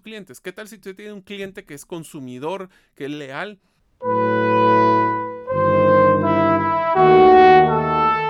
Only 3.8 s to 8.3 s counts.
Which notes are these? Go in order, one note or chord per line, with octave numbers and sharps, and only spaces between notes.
A2 F#3 A3 B4
G1 G2 D#3 C5
E4
E4
D#2 D#3 A3 F#4
A4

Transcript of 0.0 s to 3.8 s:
clientes. ¿Qué tal si usted tiene un cliente que es consumidor, que es leal?